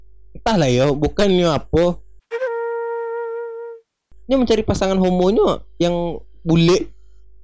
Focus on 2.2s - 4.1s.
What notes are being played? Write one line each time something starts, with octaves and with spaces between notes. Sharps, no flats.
A#4
C5
A#4